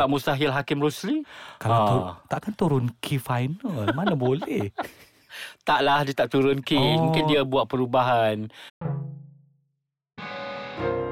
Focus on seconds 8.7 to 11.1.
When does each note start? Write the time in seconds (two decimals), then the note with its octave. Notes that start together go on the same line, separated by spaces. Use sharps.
8.81 C#3 E3
10.18 G3 G#3 B3 C#5
10.77 C2 G2 F4 A#4 C5